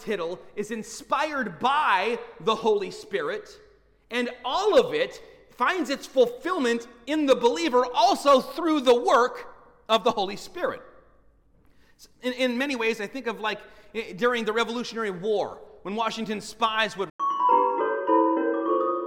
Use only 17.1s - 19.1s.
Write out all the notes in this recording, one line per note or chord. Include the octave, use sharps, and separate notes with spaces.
C#6
C6
B5
D4 G4 B4 A#5
F#4 A4 C#5
E4 A4 C5 B5
C#4 F#4 A#4 C#5
D6
F4 A4 C5 C#6
D#6